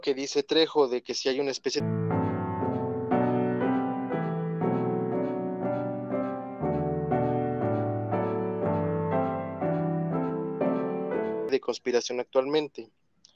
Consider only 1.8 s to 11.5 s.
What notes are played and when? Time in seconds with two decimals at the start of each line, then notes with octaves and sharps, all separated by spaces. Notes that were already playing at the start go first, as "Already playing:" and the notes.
Already playing: A2 E3 A3
2.10 G2 F#3 C4
2.61 B2 A3 C4
3.11 B2 F#3 B3 D4 A4
3.61 C3 G3 C4 G4 B4
4.10 E3 A3 E4 G4 B4
4.61 B2 F#3 A3 C4 E4
5.11 C3 F#3 B3 D4
5.61 B2 G3 D4
6.10 G3 C4 G4 D5
6.61 E2 D3 A3 D4 F#4
7.11 B2 A3 D4 F#4
7.61 A2 G3 D4 F#4
8.11 F#3 B3 E4 A4 D5
8.61 G2 E3 A3 D4 G4
9.11 G3 C4 G4 C5 E5
9.61 E3 G3 D4 F#4
10.11 G3 C4 E4 A4
10.61 F#3 A3 C4 G4 D5
11.11 A3 E4 B4